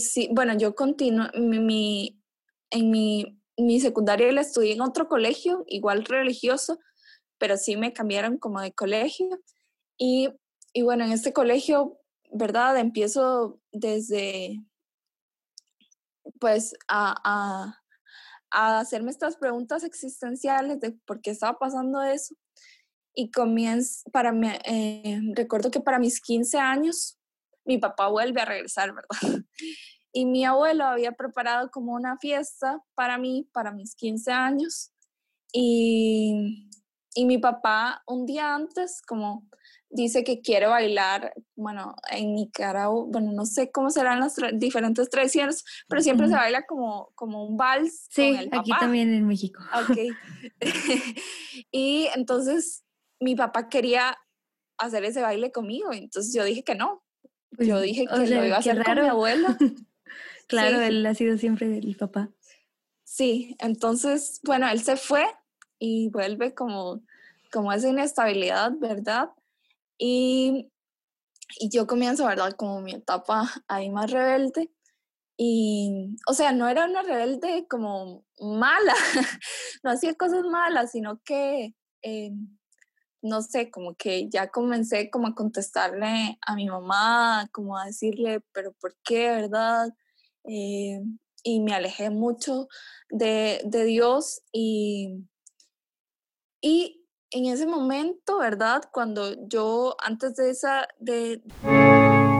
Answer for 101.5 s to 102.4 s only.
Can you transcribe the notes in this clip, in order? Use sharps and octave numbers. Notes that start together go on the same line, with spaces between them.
A2 C#3 G#4 A4 C#5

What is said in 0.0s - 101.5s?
sí, bueno, yo continuo, mi, en mi mi secundaria la estudié en otro colegio, igual religioso, pero sí me cambiaron como de colegio. Y, y bueno, en este colegio, ¿verdad? Empiezo desde, pues, a, a, a hacerme estas preguntas existenciales de por qué estaba pasando eso. Y comienzo, para mí, eh, recuerdo que para mis 15 años, mi papá vuelve a regresar, ¿verdad? Y mi abuelo había preparado como una fiesta para mí, para mis 15 años. Y, y mi papá un día antes como dice que quiere bailar, bueno, en Nicaragua, bueno, no sé cómo serán las diferentes tradiciones, pero siempre se baila como, como un vals. Sí, con el papá. aquí también en México. Ok. y entonces mi papá quería hacer ese baile conmigo, entonces yo dije que no. Yo pues, dije que lo iba a hacer con mi abuelo. Claro, él ha sido siempre el papá. Sí, entonces, bueno, él se fue y vuelve como, como esa inestabilidad, ¿verdad? Y, y yo comienzo, ¿verdad? Como mi etapa ahí más rebelde. Y, o sea, no era una rebelde como mala, no hacía cosas malas, sino que, eh, no sé, como que ya comencé como a contestarle a mi mamá, como a decirle, pero ¿por qué, verdad? Eh, y me alejé mucho de, Dios y, y en ese momento, ¿verdad? Cuando yo, antes de, esa, de,